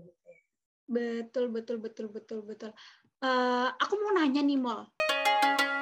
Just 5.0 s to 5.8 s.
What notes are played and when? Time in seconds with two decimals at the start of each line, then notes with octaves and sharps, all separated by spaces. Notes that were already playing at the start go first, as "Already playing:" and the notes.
Already playing: D#5
5.09 C#4
5.25 G#4
5.42 C#4
5.59 C#4